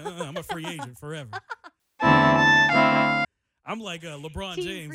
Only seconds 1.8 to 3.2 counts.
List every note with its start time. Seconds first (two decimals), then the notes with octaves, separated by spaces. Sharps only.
2.01 E2 D3 A3 C4 E4 A5
2.37 A5
2.71 D3 A3 C4 E4 F5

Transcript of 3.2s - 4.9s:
I'm like uh, LeBron Team James.